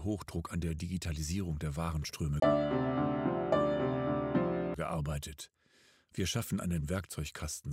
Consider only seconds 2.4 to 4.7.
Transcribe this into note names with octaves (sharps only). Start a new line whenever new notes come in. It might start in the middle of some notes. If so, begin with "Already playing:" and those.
D2 D5 E5
C3
D2
F3
D2 D5
C3
D2
F3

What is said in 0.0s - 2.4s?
Hochdruck an der Digitalisierung der Warenströme